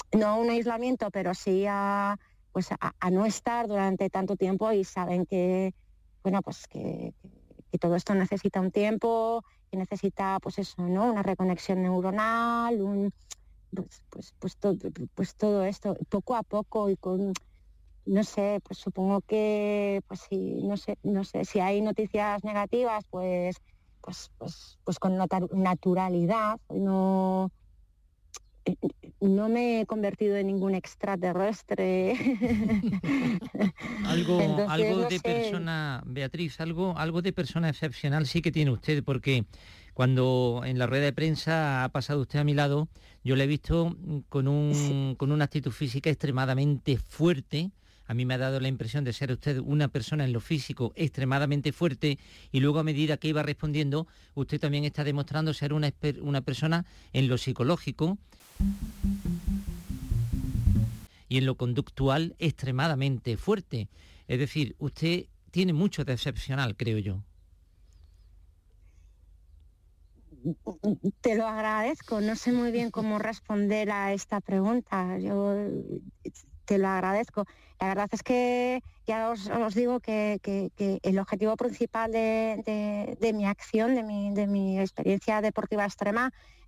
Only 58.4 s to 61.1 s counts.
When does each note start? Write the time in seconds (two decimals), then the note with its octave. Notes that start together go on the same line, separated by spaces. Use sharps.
58.60 G3
58.82 A3
59.03 G3
59.25 F3
59.47 G3
59.67 F3
59.89 C3
60.02 C3
60.11 A#2
60.33 C3
60.43 C3
60.54 A#2
60.66 G2
60.75 A2